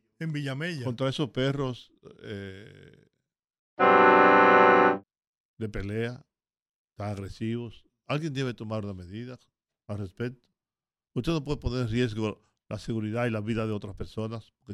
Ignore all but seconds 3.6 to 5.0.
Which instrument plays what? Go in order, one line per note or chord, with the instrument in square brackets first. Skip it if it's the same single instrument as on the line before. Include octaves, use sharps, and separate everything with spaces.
[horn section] G2 B2 F#3 C4 D4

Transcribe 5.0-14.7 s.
de pelea tan agresivos. Alguien debe tomar una medida al respecto. Usted no puede poner en riesgo la seguridad y la vida de otras personas porque,